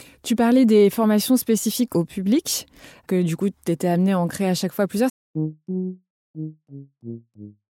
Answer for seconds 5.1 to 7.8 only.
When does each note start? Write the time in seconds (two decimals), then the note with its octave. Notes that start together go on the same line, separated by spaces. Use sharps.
5.35 D#3
5.68 F#3
6.36 D#3
6.70 C#3
7.04 A#2
7.37 G#2